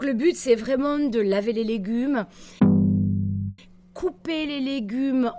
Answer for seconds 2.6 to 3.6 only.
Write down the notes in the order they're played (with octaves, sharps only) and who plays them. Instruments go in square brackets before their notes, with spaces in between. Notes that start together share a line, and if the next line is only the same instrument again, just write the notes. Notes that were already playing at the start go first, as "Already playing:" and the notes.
[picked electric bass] G1 E3 G3 B3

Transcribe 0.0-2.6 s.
le but c'est vraiment de laver les légumes,